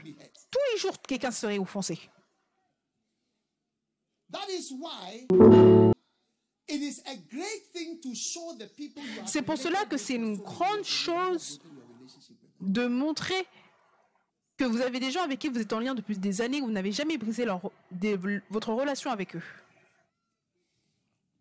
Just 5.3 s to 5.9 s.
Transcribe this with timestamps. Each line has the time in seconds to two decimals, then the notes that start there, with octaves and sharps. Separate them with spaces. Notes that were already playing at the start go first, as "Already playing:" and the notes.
Already playing: F#3
5.40 A2 A4